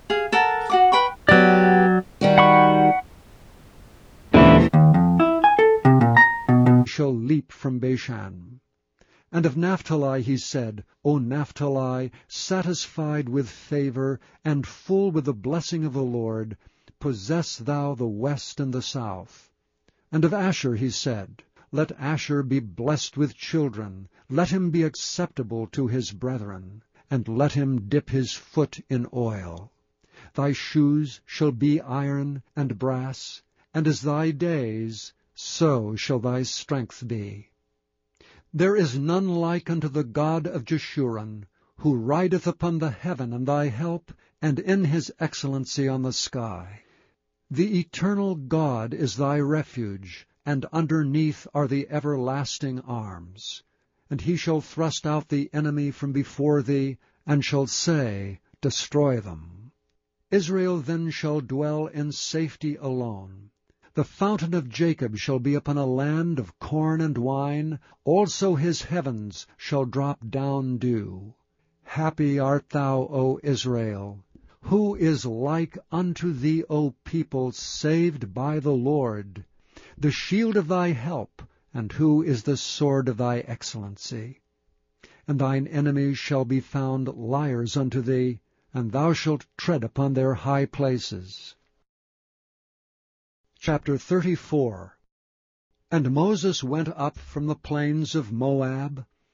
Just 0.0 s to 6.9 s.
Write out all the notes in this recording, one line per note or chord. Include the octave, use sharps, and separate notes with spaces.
G#4 F5
A4 A#4 F#5 A5
F#4 F#5 D6
B4 G5 B5 C#6
F#3 B3 G4 D5
D#3 G3 F#4
F#5 B5 C#6
D#1 C#2 D3 E3 E4
D#2
F2
E4
G#5
A4
C3
A#2
A#5
B2
B2